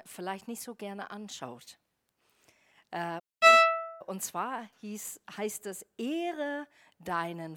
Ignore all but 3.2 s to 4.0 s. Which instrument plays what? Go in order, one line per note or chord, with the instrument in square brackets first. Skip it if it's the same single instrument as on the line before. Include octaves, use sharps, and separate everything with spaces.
[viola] E5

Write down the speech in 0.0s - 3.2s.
vielleicht nicht so gerne anschaut. Äh,